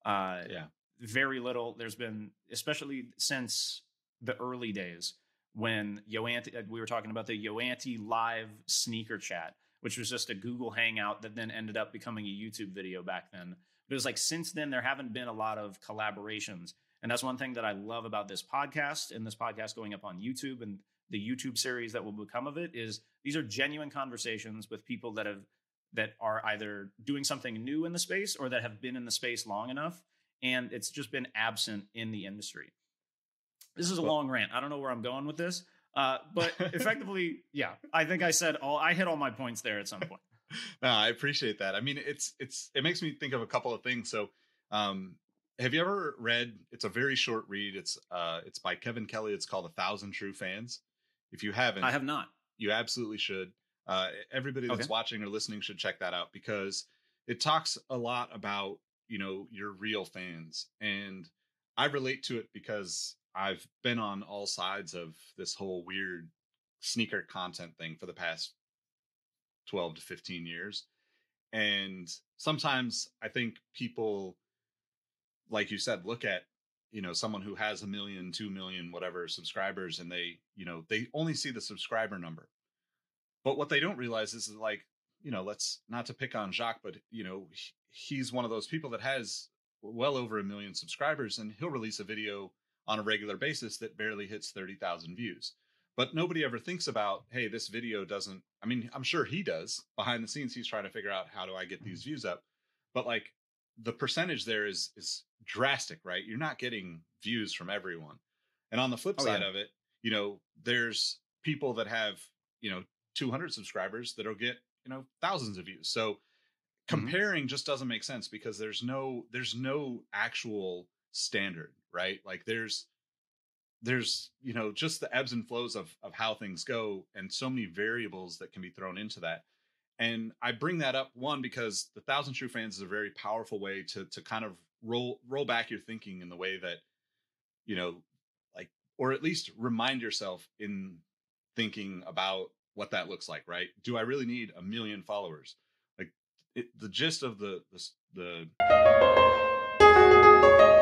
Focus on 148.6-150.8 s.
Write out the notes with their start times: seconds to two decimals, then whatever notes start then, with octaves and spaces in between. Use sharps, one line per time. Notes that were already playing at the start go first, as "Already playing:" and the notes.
Already playing: F5
148.70 D#5
148.85 C#5
149.01 C5
149.17 C5
149.80 G#4
149.96 F#4
150.11 G#4
150.23 G#4
150.43 C#5
150.59 D#5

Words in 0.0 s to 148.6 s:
Uh yeah. very little. There's been especially since the early days when Yoanti, uh, we were talking about the Yoanti live sneaker chat, which was just a Google Hangout that then ended up becoming a YouTube video back then. But it was like since then there haven't been a lot of collaborations. And that's one thing that I love about this podcast and this podcast going up on YouTube and the YouTube series that will become of it is these are genuine conversations with people that have that are either doing something new in the space or that have been in the space long enough and it's just been absent in the industry. This is a long rant. I don't know where I'm going with this. Uh, but effectively, yeah, I think I said all I hit all my points there at some point. no, I appreciate that. I mean, it's it's it makes me think of a couple of things. So, um, have you ever read? It's a very short read. It's uh, it's by Kevin Kelly. It's called A Thousand True Fans. If you haven't, I have not. You absolutely should. Uh, everybody that's okay. watching or listening should check that out because it talks a lot about you know your real fans, and I relate to it because I've been on all sides of this whole weird sneaker content thing for the past 12 to 15 years. And sometimes I think people like you said, look at you know someone who has a million, two million, whatever subscribers, and they you know they only see the subscriber number. But what they don't realize is like you know let's not to pick on Jacques, but you know he's one of those people that has well over a million subscribers, and he'll release a video on a regular basis that barely hits thirty thousand views. But nobody ever thinks about, hey, this video doesn't. I mean, I'm sure he does behind the scenes. He's trying to figure out how do I get these mm-hmm. views up. But like the percentage there is is drastic, right? You're not getting views from everyone. And on the flip oh, side yeah. of it, you know, there's people that have, you know, 200 subscribers that'll get, you know, thousands of views. So mm-hmm. comparing mm-hmm. just doesn't make sense because there's no there's no actual standard, right? Like there's there's, you know, just the ebbs and flows of of how things go and so many variables that can be thrown into that. And I bring that up one because the Thousand True Fans is a very powerful way to to kind of roll roll back your thinking in the way that you know, like, or at least remind yourself in thinking about what that looks like. Right? Do I really need a million followers? Like, it, the gist of the the the